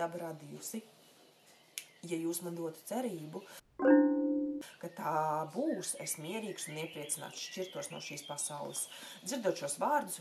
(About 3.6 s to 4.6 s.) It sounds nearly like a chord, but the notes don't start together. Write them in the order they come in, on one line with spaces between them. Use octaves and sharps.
F#4 C#4 C5 D4 E4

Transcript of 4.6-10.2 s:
ka tā būs, es mierīgs un iepriecināts šķirtos no šīs pasaules. Dzirdot šos vārdus,